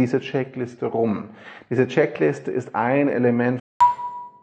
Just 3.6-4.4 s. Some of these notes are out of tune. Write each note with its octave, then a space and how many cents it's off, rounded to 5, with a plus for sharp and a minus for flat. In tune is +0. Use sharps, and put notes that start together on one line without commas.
B5 -25